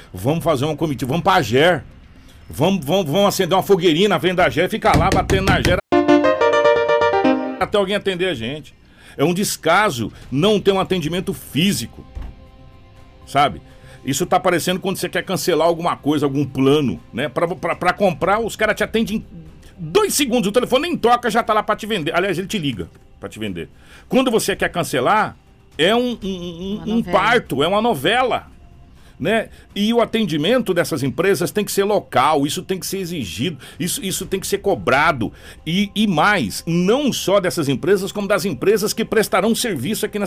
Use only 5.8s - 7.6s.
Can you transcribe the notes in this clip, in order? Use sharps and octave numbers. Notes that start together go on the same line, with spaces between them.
D4 F4
D4 F4
C5 D#5
A#4 D5
A#4 D5
A#4 D5
A#4 D5
A#4 D5
A#4 D5
G4 A#4
C4 D#4